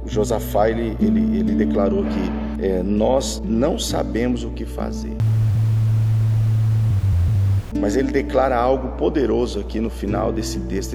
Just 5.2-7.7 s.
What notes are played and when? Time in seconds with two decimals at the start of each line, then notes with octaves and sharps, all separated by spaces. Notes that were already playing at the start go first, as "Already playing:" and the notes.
Already playing: A2
5.50 G2
5.55 A2
6.90 G2
7.03 G2
7.13 F2
7.28 A2
7.35 G2